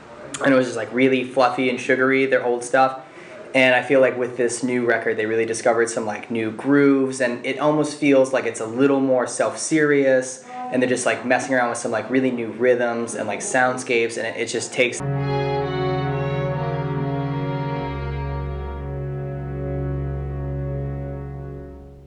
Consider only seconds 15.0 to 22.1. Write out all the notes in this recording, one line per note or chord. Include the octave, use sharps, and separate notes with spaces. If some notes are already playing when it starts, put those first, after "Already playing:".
Already playing: D#2 C#3 F#3
G#4 G#5
F#4 F#5
C#4 C#5
A#3 A#4
A#3 A#4
C#2 C#3 F#3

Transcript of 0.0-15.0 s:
and it was just like really fluffy and sugary their old stuff and i feel like with this new record they really discovered some like new grooves and it almost feels like it's a little more self-serious and they're just like messing around with some like really new rhythms and like soundscapes and it, it just takes